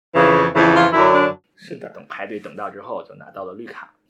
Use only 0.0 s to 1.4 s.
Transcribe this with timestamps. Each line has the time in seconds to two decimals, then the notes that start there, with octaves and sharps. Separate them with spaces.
0.14 F2 C#3 E3
0.54 F2 C#3 E3
0.74 F4
0.93 F#2 D3 F#3 E4
1.13 D4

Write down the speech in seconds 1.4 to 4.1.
是的，等排队等到之后，就拿到了绿卡。